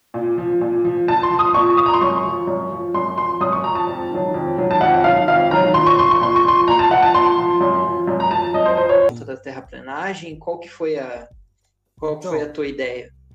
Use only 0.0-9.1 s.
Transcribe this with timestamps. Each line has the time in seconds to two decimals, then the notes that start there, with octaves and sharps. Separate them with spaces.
0.14 A#2
0.38 F3
0.61 A#2
0.85 F3
1.08 A#2 A5
1.23 C6
1.31 F3
1.39 D#6
1.54 A#2 C#6
1.77 F3 D#6
1.86 A#5
1.93 C6
2.01 F#2 C#6
2.25 F3
2.47 F#2
2.72 F3
2.94 F#2 C6
3.18 F3 C6
3.41 F#2 D#6
3.52 C#6
3.64 F3 A#5
3.75 A5
3.87 F2
4.11 D#3 F#3
4.34 F2
4.57 D#3 F#3
4.71 A5
4.81 F2 F#5
5.04 D#3 F#3 F5
5.28 F2 F5
5.51 D#3 F#3 A#5
5.74 A#2 C6
5.87 C#6
5.97 F3 C6
6.11 C#6
6.21 A#2 C6
6.36 C#6
6.44 F3 C6
6.68 A#2 A#5
6.79 A5
6.90 F3 F#5
7.02 A5
7.14 A#2 C6
7.38 F3
7.61 F#2
7.84 F3
8.07 F#2
8.20 A#5
8.31 F3 A5
8.54 F#2 D#5
8.66 C5
8.77 F3 C5
8.89 C#5